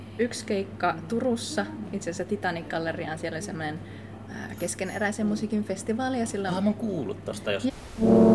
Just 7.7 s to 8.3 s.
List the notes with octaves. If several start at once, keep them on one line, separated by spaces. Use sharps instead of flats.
C2 A#2 F#3 A3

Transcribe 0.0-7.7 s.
yksi keikka Turussa, itse asiassa Titanic-galleriaan. Siellä oli semmoinen keskeneräisen musiikin festivaali ja silloin Ah, mä oon kuullut tosta joskus.